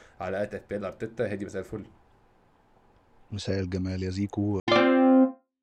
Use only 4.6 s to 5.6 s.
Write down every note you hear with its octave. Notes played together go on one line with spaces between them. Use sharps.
C4 F4 D5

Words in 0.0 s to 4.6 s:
على at FB ارتيتا هادي مساء الفل. مساء الجمال يا زيكو.